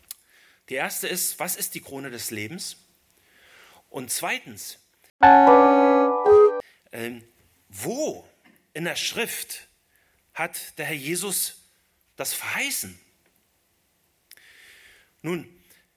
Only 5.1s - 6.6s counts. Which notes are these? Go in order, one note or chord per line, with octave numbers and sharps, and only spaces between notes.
C#4 F#5 G#5 A5
D4 B4 D6
G#4 G5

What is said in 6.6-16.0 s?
äh, wo in der Schrift hat der Herr Jesus das Verheißen. Nun,